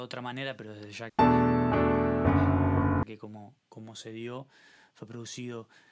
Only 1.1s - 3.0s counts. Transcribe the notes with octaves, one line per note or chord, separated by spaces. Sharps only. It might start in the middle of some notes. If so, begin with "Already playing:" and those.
E2 B2 A3 D4 A4 A5
E2 B2 A3 D4
F#1 F#2 D3
F#1 D3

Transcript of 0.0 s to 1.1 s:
de otra manera, pero desde ya